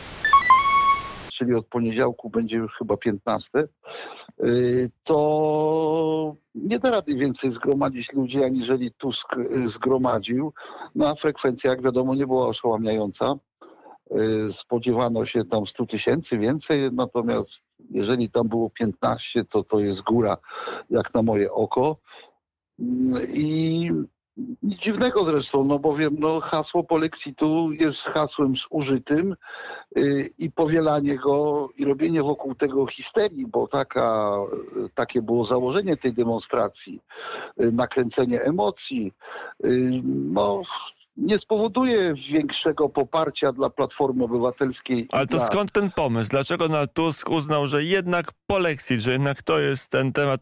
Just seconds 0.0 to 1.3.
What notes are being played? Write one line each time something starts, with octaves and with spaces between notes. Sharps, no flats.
A6
C#6
B6
C6
C#6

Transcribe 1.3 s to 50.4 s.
czyli od poniedziałku będzie już chyba 15, to nie da rady więcej zgromadzić ludzi, aniżeli Tusk y, zgromadził. No a frekwencja, jak wiadomo, nie była oszałamiająca. Y, spodziewano się tam 100 tysięcy więcej, natomiast jeżeli tam było 15, to to jest góra, jak na moje oko. Mm, I nic dziwnego zresztą, no bowiem no, hasło polexitu jest hasłem zużytym yy, i powielanie go i robienie wokół tego histerii, bo taka, takie było założenie tej demonstracji, yy, nakręcenie emocji, yy, no nie spowoduje większego poparcia dla Platformy Obywatelskiej. Ale to dla... skąd ten pomysł? Dlaczego Donald Tusk uznał, że jednak polexit, że jednak to jest ten temat,